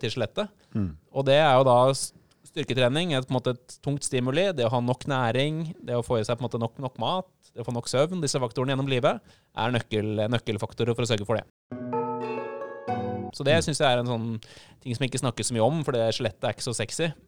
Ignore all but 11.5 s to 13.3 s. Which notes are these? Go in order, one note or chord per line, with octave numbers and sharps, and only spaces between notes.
B2
A#4 A5
F#4 A4 G#5
C#5
C#5
G2 A#2 B4 F#5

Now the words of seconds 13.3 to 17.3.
Så det syns jeg er en sånn ting som ikke snakkes så mye om, for det skjelettet er ikke så sexy.